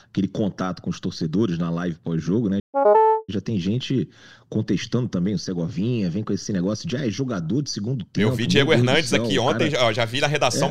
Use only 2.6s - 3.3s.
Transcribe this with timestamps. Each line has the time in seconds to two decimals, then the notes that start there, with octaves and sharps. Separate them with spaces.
2.75 C#4
2.85 G#3
2.94 A4